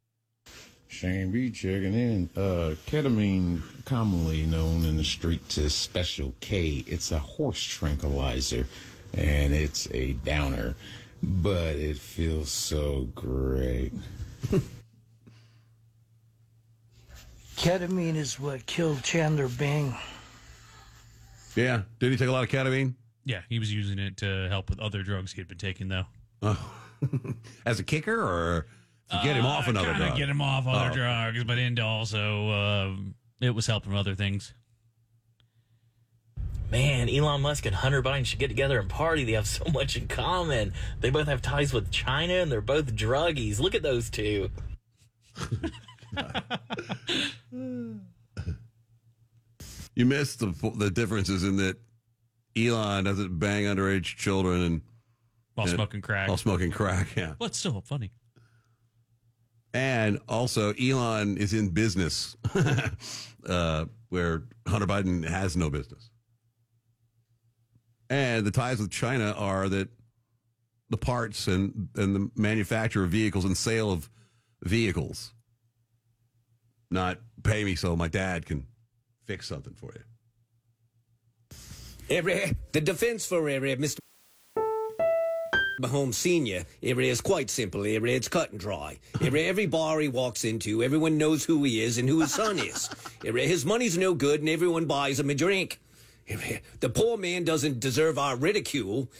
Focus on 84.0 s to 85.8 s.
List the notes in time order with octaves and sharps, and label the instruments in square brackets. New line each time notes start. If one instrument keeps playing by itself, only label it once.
[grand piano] A4
E5
G6